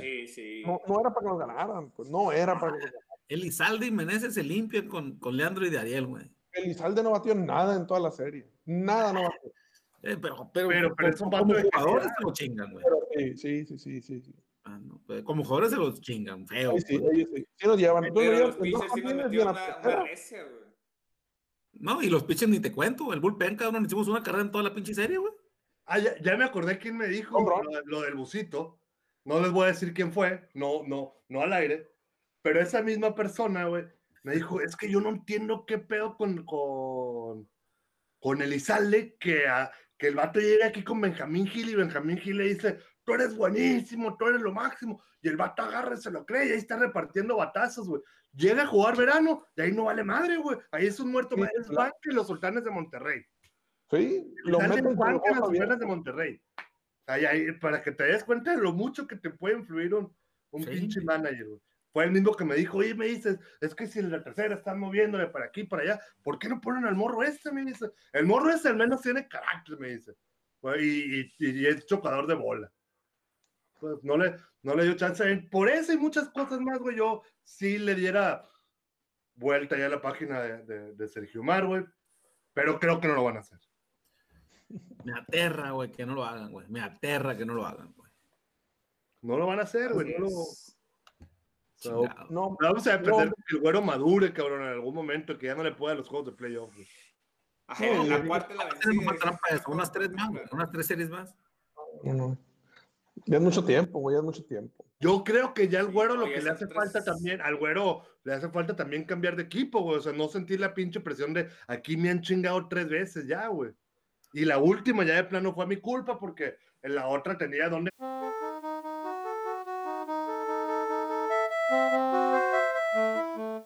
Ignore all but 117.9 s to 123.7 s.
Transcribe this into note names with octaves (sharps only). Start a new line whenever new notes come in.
C4
A4
D#4
D#4
D#4
F#4
A4
F#4
F#4
D#4
D#4
A4
D#4
A4
D#4
A4
E5
E5
C4
C4
F#4
C5
E5
E5
A3
E4
A3